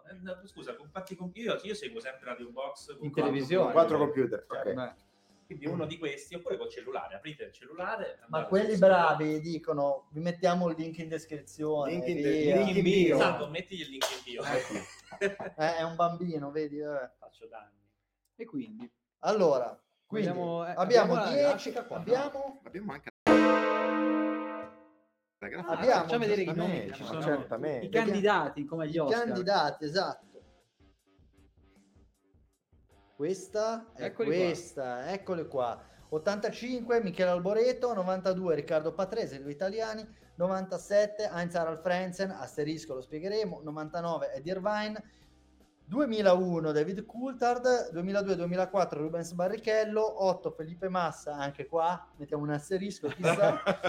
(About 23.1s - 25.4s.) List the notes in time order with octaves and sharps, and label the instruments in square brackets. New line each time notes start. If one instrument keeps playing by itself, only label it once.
[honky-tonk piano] A3 D#4 B4 C5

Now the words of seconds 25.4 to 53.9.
la Ah, grafica. Abbiamo, facciamo vedere i nomi ci sono certamente. i candidati come gli i Oscar. candidati, esatto. Questa è Eccoli qua. questa, eccole qua. 85 Michele Alboreto, 92 Riccardo Patrese, due italiani, 97 Heinz Harald Frenzen, asterisco lo spiegheremo, 99 Eddie Irvine, 2001 David Coulthard, 2002-2004 Rubens Barrichello, 8 Felipe Massa, anche qua mettiamo un asterisco, chissà,